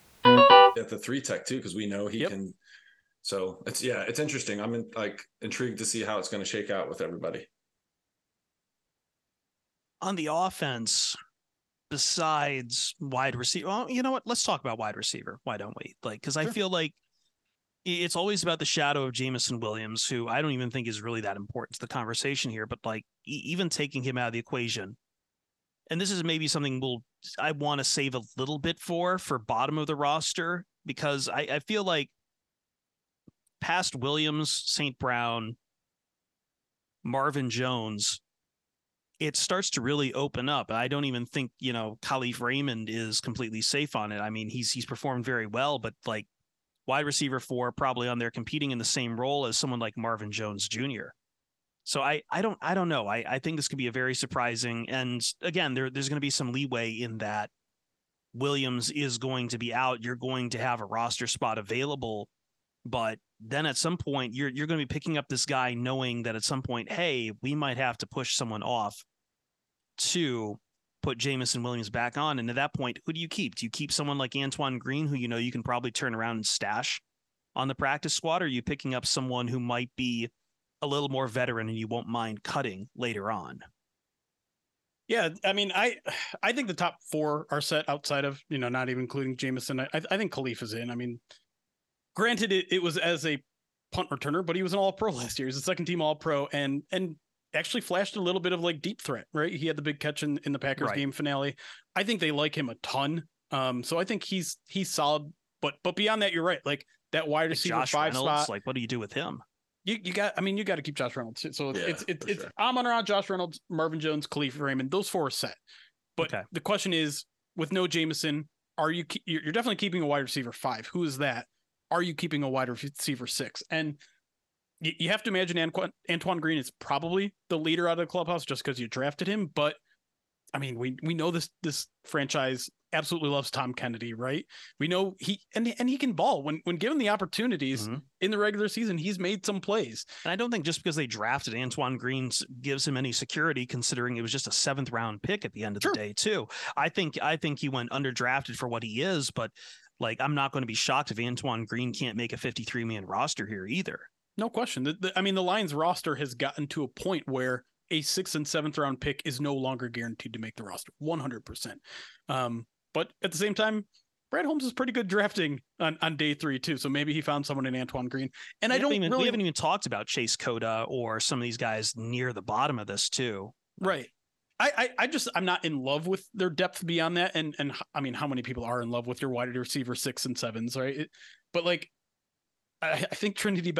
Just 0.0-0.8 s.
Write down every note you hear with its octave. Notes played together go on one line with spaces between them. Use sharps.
B2 B4
C#5
G4 B4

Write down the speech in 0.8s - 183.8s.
at the three tech too, because we know he yep. can so it's yeah, it's interesting. I'm in, like intrigued to see how it's going to shake out with everybody. On the offense, besides wide receiver, well, you know what? Let's talk about wide receiver. Why don't we? Like, because sure. I feel like it's always about the shadow of Jameson Williams, who I don't even think is really that important to the conversation here. But like, even taking him out of the equation, and this is maybe something we'll I want to save a little bit for for bottom of the roster because I, I feel like past Williams, St. Brown, Marvin Jones, it starts to really open up. I don't even think, you know, Kalif Raymond is completely safe on it. I mean, he's he's performed very well, but like wide receiver four, probably on there competing in the same role as someone like Marvin Jones Jr. So I I don't I don't know. I, I think this could be a very surprising and again, there there's gonna be some leeway in that Williams is going to be out. You're going to have a roster spot available, but then at some point you're you're going to be picking up this guy knowing that at some point, hey, we might have to push someone off to put Jameson Williams back on. And at that point, who do you keep? Do you keep someone like Antoine Green, who you know you can probably turn around and stash on the practice squad? Or are you picking up someone who might be a little more veteran and you won't mind cutting later on? Yeah, I mean, I I think the top four are set outside of you know not even including Jameson. I I think Kalif is in. I mean, granted, it, it was as a punt returner, but he was an All Pro last year. He's a second team All Pro, and and actually flashed a little bit of like deep threat. Right, he had the big catch in, in the Packers right. game finale. I think they like him a ton. Um, so I think he's he's solid. But but beyond that, you're right. Like that wide receiver Josh five Reynolds, spot. Like, what do you do with him? You, you got I mean you got to keep Josh Reynolds. So yeah, it's it's, it's sure. I'm on around Josh Reynolds, Marvin Jones, Kalif Raymond. Those four are set. But okay. the question is, with no Jameson, are you you're definitely keeping a wide receiver five? Who is that? Are you keeping a wide receiver six? And you, you have to imagine Antoine, Antoine Green is probably the leader out of the clubhouse just because you drafted him. But I mean, we we know this this franchise absolutely loves Tom Kennedy, right? We know he and and he can ball when when given the opportunities mm-hmm. in the regular season. He's made some plays, and I don't think just because they drafted Antoine Green gives him any security, considering it was just a seventh round pick at the end of sure. the day, too. I think I think he went underdrafted for what he is, but like, I'm not going to be shocked if Antoine Green can't make a 53 man roster here either. No question. The, the, I mean, the Lions roster has gotten to a point where a sixth and seventh round pick is no longer guaranteed to make the roster 100%. Um, but at the same time, Brad Holmes is pretty good drafting on, on day three too. So maybe he found someone in Antoine Green. And we I don't even, really... we haven't even talked about Chase Cota or some of these guys near the bottom of this too. Right. I, I, I just I'm not in love with their depth beyond that, and and I mean, how many people are in love with your wide receiver six and sevens, right? It, but like, I, I think Trinity,